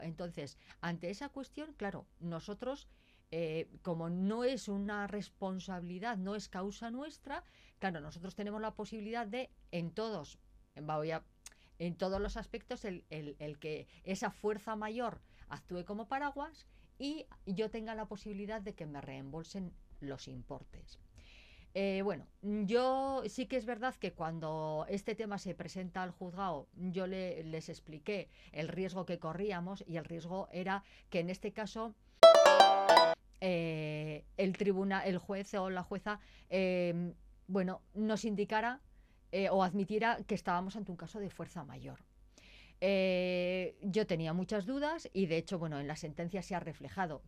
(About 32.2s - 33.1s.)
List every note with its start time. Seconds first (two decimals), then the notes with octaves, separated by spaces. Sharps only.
32.23 E5
32.35 D5
32.46 G3 D4 C#5
32.60 G5
32.89 E3 B3 A5
32.97 B5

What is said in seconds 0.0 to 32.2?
Entonces, ante esa cuestión, claro, nosotros... Eh, como no es una responsabilidad, no es causa nuestra, claro, nosotros tenemos la posibilidad de, en todos, voy a en todos los aspectos el, el, que esa fuerza mayor actúe como paraguas y yo tenga la posibilidad de que me reembolsen los importes. Eh, bueno, yo sí que es verdad que cuando este tema se presenta al juzgado, yo les expliqué el riesgo que corríamos y el riesgo era que en este caso